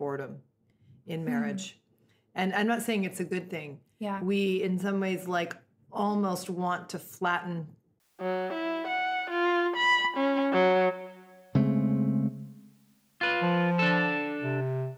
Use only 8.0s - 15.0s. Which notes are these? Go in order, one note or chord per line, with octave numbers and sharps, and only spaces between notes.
F#3
E4
F#5
F4
B5
C#4
F#3
C#3 G#3 A3 C4
F4 B4
F3
D4 A4
C3